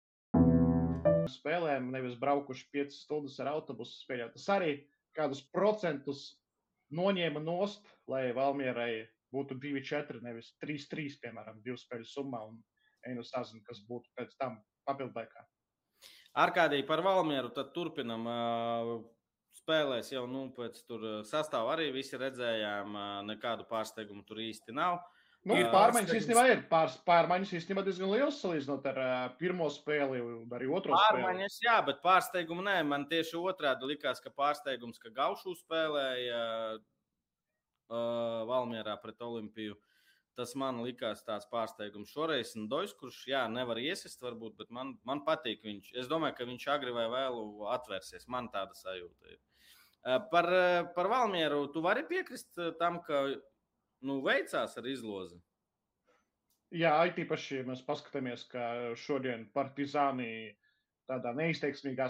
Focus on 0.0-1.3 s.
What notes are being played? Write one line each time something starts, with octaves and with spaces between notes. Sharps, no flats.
E2 C3 E3
E3 D5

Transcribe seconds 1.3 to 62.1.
spēlēm, nevis braukuši 5 stundas ar autobusu spēlēt. Tas arī kādus procentus noņēma nost, lai Valmierai būtu 2-4, nevis 3-3, piemēram, divu spēļu summā. Un Einu sazinu, kas būtu pēc tam papildinākā. Ar kādī par Valmieru tad turpinam. Spēlēs jau nu, pēc sastāvā arī visi redzējām, nekādu pārsteigumu tur īsti nav. Nu, ir pārmaiņas īstenībā ir. Pār, pārmaiņas īstenībā diezgan liels salīdzinot ar uh, pirmo spēli un arī otro pārmaiņas, spēli. Jā, bet pārsteigumu nē. Man tieši otrādi likās, ka pārsteigums, ka Gaušu spēlēja uh, Valmierā pret Olimpiju. Uh, Tas man likās tāds pārsteigums. Šoreiz Dois, kurš jā, nevar iesist, varbūt, bet man, man patīk viņš. Es domāju, ka viņš agri vai vēlu atvērsies. Man tāda sajūta ir. Par, par Valmieru tu vari piekrist tam, ka nu, veicās ar izlozi. Jā, īpaši, ja mēs paskatāmies, ka šodien Partizānī tādā neizteiksmīgā